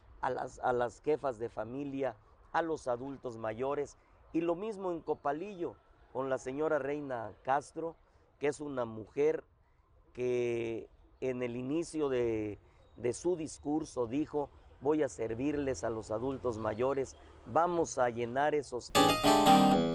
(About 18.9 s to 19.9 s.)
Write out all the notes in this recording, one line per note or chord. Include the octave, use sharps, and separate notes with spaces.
A1 D4 G4 G#4 C#5 A5
D#5 F5
D3 G#3 A3 G4 A4
D3 D#3 G3 A#3 C4 D#4
E2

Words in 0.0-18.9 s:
a las, a las jefas de familia, a los adultos mayores. Y lo mismo en Copalillo, con la señora Reina Castro, que es una mujer que en el inicio de, de su discurso dijo, voy a servirles a los adultos mayores, vamos a llenar esos